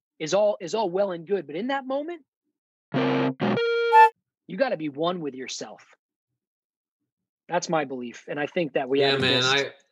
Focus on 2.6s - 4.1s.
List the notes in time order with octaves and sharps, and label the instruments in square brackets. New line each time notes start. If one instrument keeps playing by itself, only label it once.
[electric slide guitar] C#3 C4 A#4
B2 F#3 G#3
A#4
[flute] A5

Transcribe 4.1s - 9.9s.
you got to be one with yourself. That's my belief, and I think that we yeah, man. I